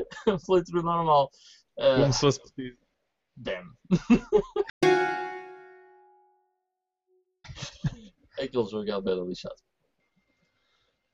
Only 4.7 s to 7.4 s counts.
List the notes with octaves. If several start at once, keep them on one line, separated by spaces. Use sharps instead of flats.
F#4 F5 G#5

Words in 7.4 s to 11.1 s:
Aquele jogo é o bela lixado.